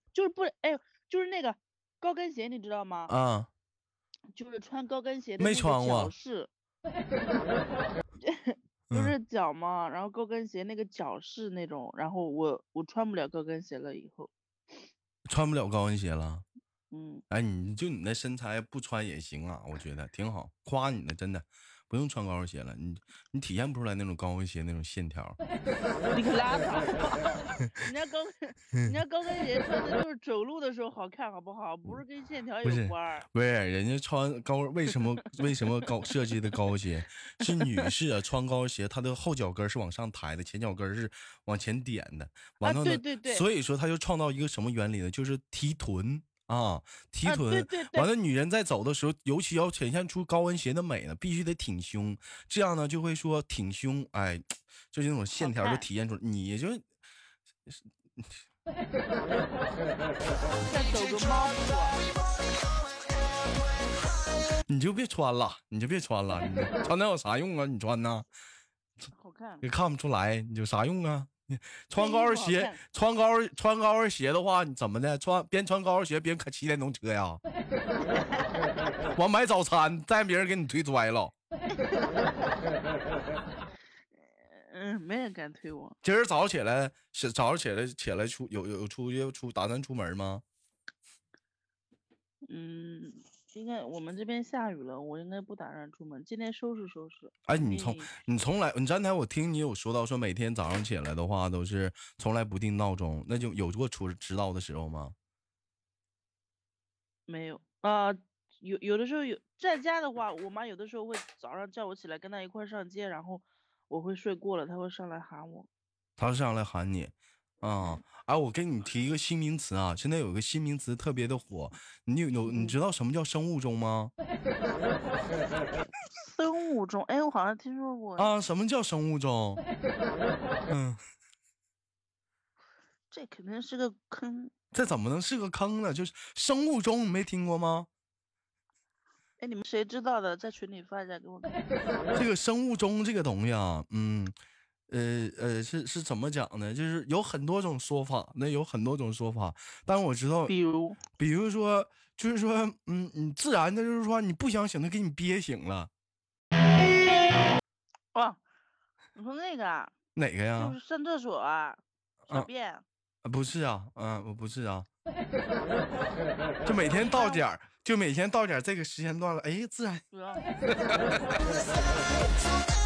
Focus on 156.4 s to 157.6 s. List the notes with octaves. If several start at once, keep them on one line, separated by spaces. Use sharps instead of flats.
E2
F#4
F4
B1